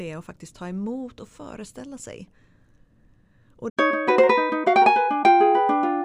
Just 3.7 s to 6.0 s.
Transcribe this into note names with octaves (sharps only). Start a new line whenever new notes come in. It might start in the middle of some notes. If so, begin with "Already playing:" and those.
D#4 C#5
D#4
F#4 B4
A#4 C5
B4
D#4
D#4
F#4 F5
G5
A#4 G#5
B4
D4
F4 G5
G#4
B4
D4
F4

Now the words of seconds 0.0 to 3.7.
det och faktiskt ta emot och föreställa sig. Och